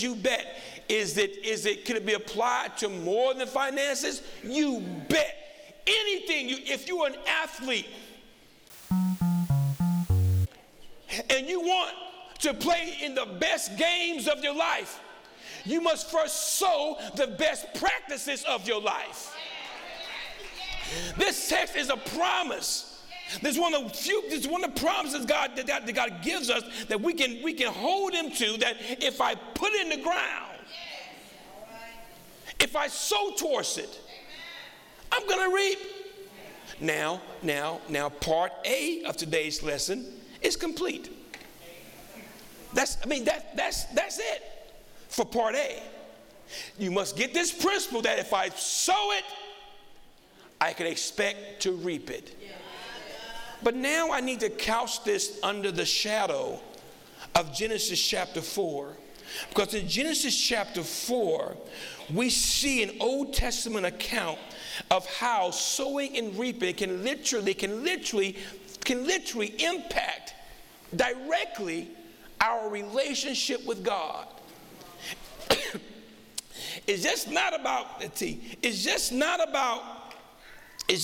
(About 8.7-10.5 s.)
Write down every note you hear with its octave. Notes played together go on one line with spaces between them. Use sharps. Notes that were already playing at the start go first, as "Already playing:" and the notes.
F#3
F3
C#3
F3
F#2